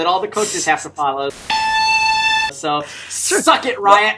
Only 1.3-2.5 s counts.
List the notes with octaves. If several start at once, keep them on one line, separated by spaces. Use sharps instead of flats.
A5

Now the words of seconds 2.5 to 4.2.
So suck it, Riot.